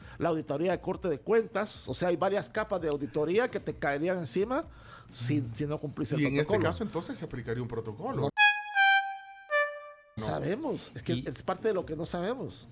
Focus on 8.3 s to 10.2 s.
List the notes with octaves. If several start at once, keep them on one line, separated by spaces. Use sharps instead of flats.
G#5
G5
D5